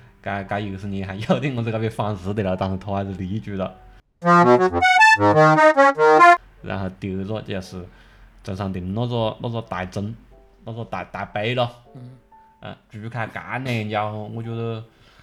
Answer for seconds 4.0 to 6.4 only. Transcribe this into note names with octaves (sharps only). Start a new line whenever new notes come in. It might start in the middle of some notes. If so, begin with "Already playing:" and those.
F3
B2
F#3
F2
F#5
A5
G#2
D#3
D#4
C#4
D#3
F4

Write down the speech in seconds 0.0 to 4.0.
搿搿二十年还有点我在搿边反思的了，但是他还是立住了。